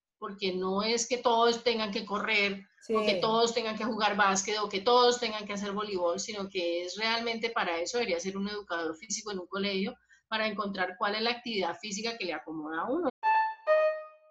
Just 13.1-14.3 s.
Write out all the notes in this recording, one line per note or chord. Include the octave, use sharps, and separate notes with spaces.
A5
D#5